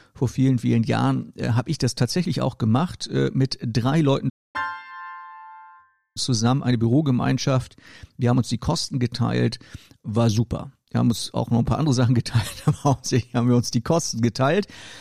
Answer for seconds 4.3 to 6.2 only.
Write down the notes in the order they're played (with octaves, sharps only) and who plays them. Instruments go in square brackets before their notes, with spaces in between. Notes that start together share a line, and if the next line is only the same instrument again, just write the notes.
[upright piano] A5 C6 F6 G6 A6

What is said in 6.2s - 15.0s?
zusammen, eine Bürogemeinschaft. Wir haben uns die Kosten geteilt, war super. Wir haben uns auch noch ein paar andere Sachen geteilt, aber hauptsächlich haben wir uns die Kosten geteilt.